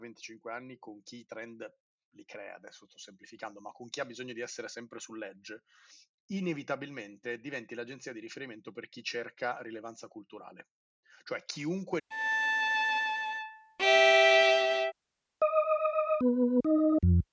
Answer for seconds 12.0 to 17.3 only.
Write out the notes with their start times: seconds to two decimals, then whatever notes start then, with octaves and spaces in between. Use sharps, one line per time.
12.16 A5
13.81 G4 E5
15.42 D#5
16.21 B3
16.64 D#4
17.03 F2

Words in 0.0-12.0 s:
25 anni con chi i trend li crea, adesso sto semplificando, ma con chi ha bisogno di essere sempre sull'edge, inevitabilmente diventi l'agenzia di riferimento per chi cerca rilevanza culturale. Cioè chiunque